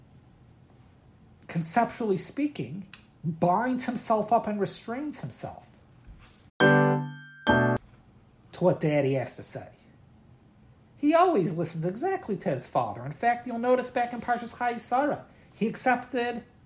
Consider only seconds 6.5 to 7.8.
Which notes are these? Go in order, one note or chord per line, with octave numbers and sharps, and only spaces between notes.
D3 G3 B3 D4 G6
B2 A3 D4 G6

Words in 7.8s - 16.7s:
to what daddy has to say. He always listens exactly to his father. In fact, you'll notice back in Parshas Chayei Sarah, he accepted